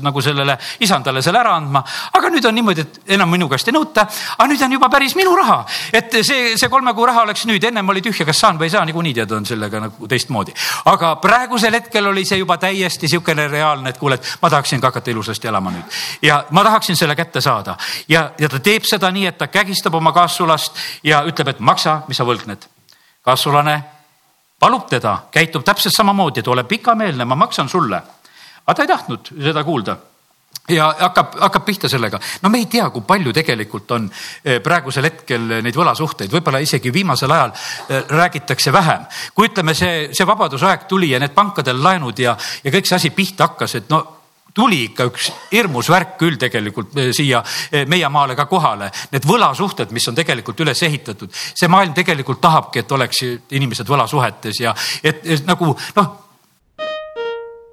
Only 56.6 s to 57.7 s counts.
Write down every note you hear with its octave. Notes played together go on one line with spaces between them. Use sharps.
D#5
A#4